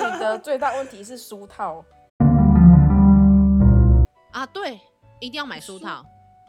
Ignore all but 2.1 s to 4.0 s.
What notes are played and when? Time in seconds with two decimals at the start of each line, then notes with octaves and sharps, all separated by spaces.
2.20 D2 D3 A#3
2.38 G3
2.55 F3
2.73 D3
2.90 G3
3.60 C2 A#2